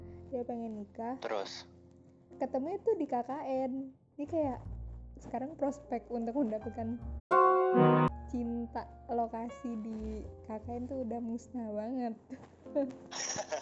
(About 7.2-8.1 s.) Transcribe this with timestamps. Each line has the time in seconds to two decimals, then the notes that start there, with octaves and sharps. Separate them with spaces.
7.31 F#4 C5 F5
7.73 D#3 F#3 B3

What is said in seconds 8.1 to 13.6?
cinta lokasi di KKN tuh udah musnah banget.